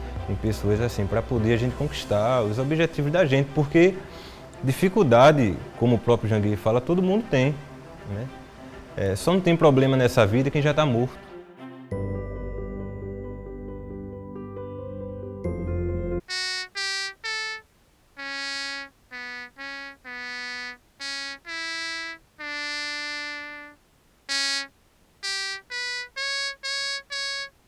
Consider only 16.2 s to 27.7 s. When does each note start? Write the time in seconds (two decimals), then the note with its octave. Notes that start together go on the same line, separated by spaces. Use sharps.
16.29 F#4
16.76 G4
17.24 A4
18.18 C#4
19.12 B3
19.58 C#4
20.06 B3
21.00 C#4
21.47 E4
22.41 D4
24.29 C#4
25.23 G4
25.71 B4
26.17 C#5
26.64 C#5
27.11 C#5